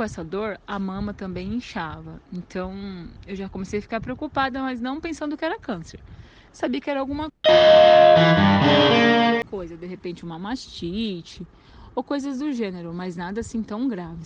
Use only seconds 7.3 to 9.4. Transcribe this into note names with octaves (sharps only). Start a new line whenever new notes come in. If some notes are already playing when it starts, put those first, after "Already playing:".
F4 D#5
E3
G2
C#3 D4
A#3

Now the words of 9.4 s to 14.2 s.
coisa, de repente uma mastite ou coisas do gênero, mas nada assim tão grave,